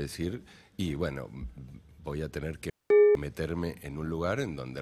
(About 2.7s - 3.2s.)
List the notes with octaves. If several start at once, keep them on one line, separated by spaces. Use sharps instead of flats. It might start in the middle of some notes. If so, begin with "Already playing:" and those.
G#4